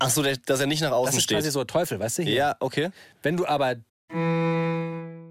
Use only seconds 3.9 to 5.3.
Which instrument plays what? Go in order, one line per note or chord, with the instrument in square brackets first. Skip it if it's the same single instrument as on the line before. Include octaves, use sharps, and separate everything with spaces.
[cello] E3